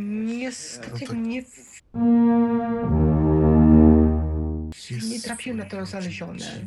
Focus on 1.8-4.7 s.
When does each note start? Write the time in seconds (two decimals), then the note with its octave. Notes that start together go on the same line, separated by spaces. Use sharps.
1.98 A#3
2.88 D#2